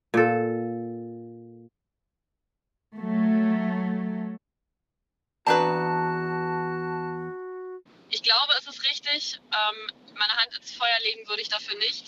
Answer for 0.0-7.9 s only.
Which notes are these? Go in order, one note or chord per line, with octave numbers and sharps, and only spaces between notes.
A#2 A4
F#3 A3
E2 C4 D4 F#4 B4 A5 A#5